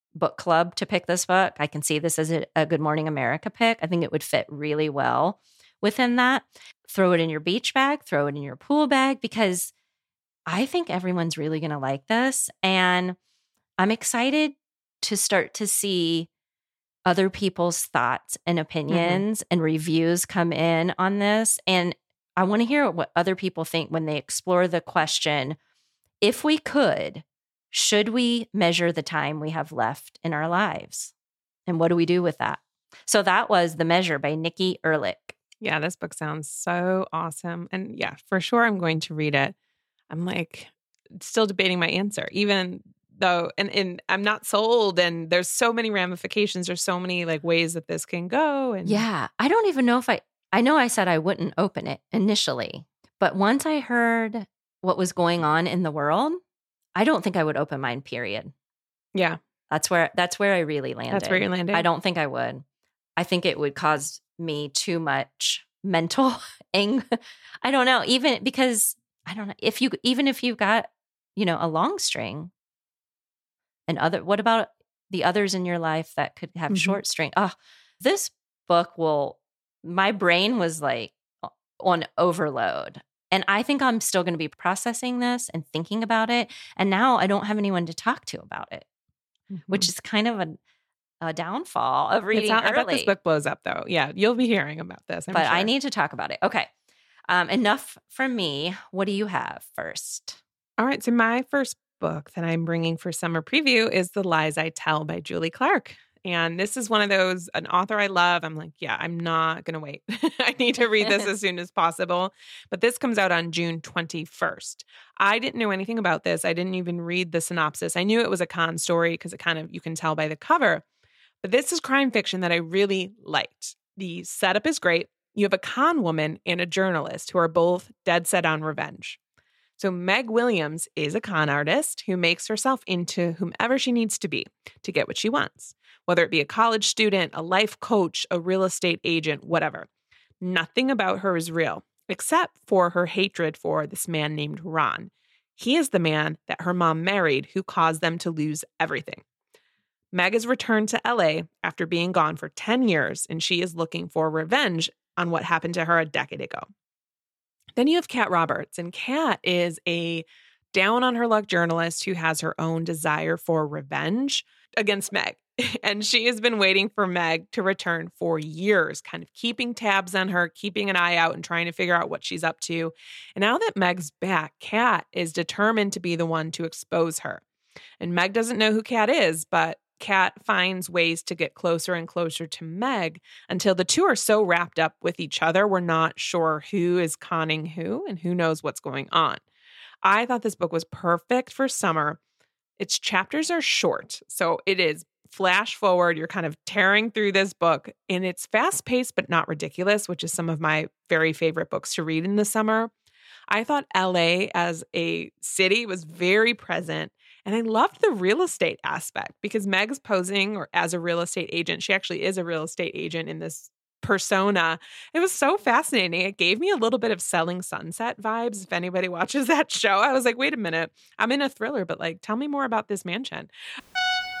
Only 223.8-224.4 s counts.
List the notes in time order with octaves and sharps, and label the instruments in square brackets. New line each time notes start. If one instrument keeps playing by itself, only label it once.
[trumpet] F#5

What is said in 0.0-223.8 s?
book club to pick this book, I can see this as a, a Good Morning America pick. I think it would fit really well within that. Throw it in your beach bag, throw it in your pool bag, because I think everyone's really going to like this. And I'm excited to start to see other people's thoughts and mm-hmm. opinions and reviews come in on this. And I want to hear what other people think when they explore the question if we could, should we measure the time we have left in our lives? And what do we do with that? So that was The Measure by Nikki Erlick. Yeah, this book sounds so awesome. And yeah, for sure I'm going to read it. I'm like still debating my answer, even though and, and I'm not sold and there's so many ramifications, there's so many like ways that this can go. And Yeah, I don't even know if I, I know I said I wouldn't open it initially, but once I heard what was going on in the world, I don't think I would open mine, period. yeah, That's where, that's where I really landed. that's where you're landing. I don't think I would. I think it would cause me too much mental ang I don't know, even because I don't know if you even if you've got, you know, a long string and other what about the others in your life that could have Mhm. short string? Oh, this book will my brain was like on overload. And I think I'm still going to be processing this and thinking about it. And now I don't have anyone to talk to about it, which is kind of a, a downfall of It's reading not- I bet this book blows up though. Yeah, you'll be hearing about this. I'm but I need to talk about it. Okay. Um, enough from me. What do you have first? All right. So, my first book that I'm bringing for summer preview is The Lies I Tell by Julie Clark. And this is one of those, an author I love. I'm like, yeah, I'm not going to wait. I need to read this as soon as possible. But this comes out on June 21st. I didn't know anything about this. I didn't even read the synopsis. I knew it was a con story because it kind of, you can tell by the cover. But this is crime fiction that I really liked. The setup is great. You have a con woman and a journalist who are both dead set on revenge. So, Meg Williams is a con artist who makes herself into whomever she needs to be to get what she wants, whether it be a college student, a life coach, a real estate agent, whatever. Nothing about her is real, except for her hatred for this man named Ron. He is the man that her mom married who caused them to lose everything. Meg has returned to LA after being gone for 10 years, and she is looking for revenge on what happened to her a decade ago. Then you have Kat Roberts, and Kat is a down on her luck journalist who has her own desire for revenge against Meg. And she has been waiting for Meg to return for years, kind of keeping tabs on her, keeping an eye out, and trying to figure out what she's up to. And now that Meg's back, Kat is determined to be the one to expose her. And Meg doesn't know who Kat is, but Kat finds ways to get closer and closer to Meg until the two are so wrapped up with each other, we're not sure who is conning who and who knows what's going on. I thought this book was perfect for summer. Its chapters are short, so it is flash forward. You're kind of tearing through this book, and it's fast paced but not ridiculous, which is some of my very favorite books to read in the summer. I thought LA as a city was very present. And I loved the real estate aspect because Meg's posing or as a real estate agent. She actually is a real estate agent in this persona. It was so fascinating. It gave me a little bit of Selling Sunset vibes. If anybody watches that show, I was like, wait a minute, I'm in a thriller, but like, tell me more about this mansion.